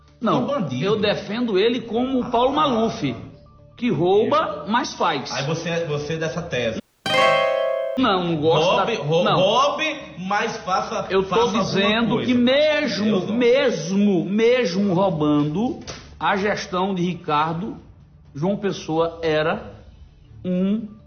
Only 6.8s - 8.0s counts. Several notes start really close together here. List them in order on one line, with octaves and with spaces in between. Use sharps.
G5 D#5 C5 C#5 E5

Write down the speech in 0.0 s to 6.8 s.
Não, bandido. eu defendo ele como o Paulo Maluf que rouba, mas faz. Aí você, você é dessa tese.